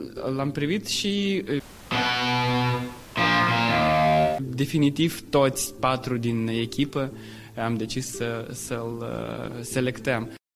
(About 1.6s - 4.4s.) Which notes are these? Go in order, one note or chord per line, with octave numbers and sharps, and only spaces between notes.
B2 F#5
A#2 F3
A#2
D#2